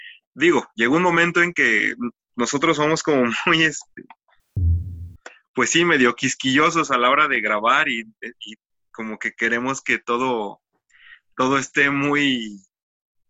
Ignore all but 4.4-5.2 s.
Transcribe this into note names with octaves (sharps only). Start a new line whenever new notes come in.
F#2
E2